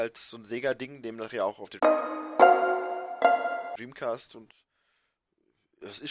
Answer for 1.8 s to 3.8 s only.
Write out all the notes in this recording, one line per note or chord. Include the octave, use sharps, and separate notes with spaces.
D#4 D#5
F#4 C5 F5
E5 F5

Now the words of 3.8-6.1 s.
Dreamcast und es ist